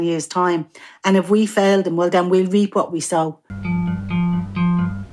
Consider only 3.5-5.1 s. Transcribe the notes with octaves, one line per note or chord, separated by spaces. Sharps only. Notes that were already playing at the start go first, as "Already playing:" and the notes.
Already playing: G2
F3
G2
F3
G2
F3
G2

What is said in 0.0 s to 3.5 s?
years' time. And if we fail them, well, then we'll reap what we sow.